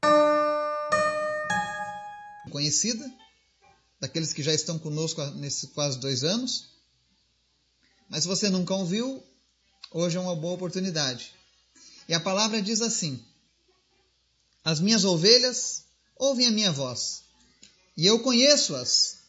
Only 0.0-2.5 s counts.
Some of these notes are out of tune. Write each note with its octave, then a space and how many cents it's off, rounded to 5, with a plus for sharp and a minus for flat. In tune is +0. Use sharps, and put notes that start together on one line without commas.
D4 +30
D#5 -35
G#5 -5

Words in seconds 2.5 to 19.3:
conhecida, daqueles que já estão conosco nesses quase dois anos. Mas se você nunca ouviu, hoje é uma boa oportunidade. E a palavra diz assim: As minhas ovelhas ouvem a minha voz, e eu conheço-as,